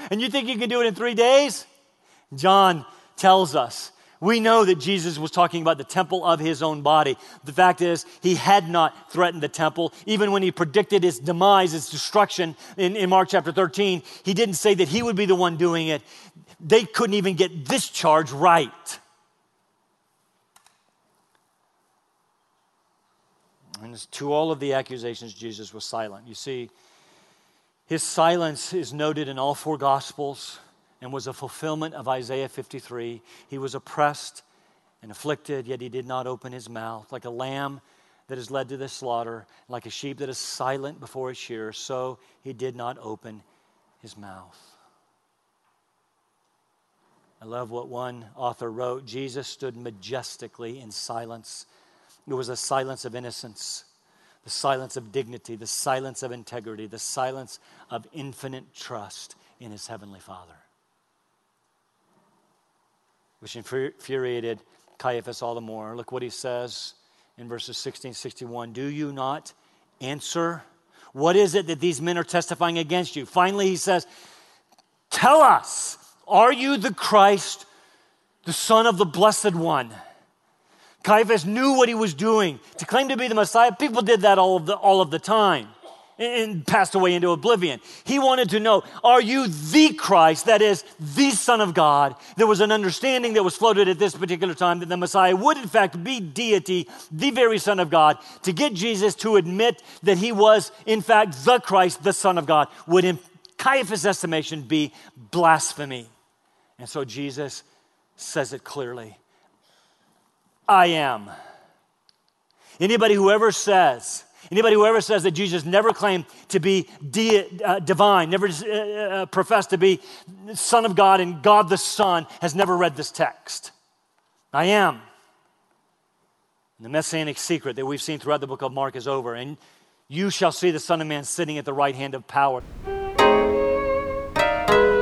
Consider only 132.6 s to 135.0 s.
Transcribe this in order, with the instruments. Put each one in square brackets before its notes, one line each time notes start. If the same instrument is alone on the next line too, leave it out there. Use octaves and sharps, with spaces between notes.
[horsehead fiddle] G4
[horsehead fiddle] A3 C#5 [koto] C4 D#4 G#4
[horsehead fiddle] C#5
[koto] D#4 E5 [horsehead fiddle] D5 F5
[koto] G#3 E5 [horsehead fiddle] B4